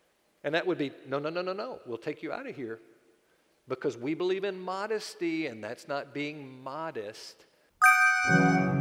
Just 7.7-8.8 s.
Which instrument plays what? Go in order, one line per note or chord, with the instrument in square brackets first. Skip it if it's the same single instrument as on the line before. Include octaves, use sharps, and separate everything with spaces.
[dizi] F#5 [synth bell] D#6 G6 D7
[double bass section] C#3 E3 F#3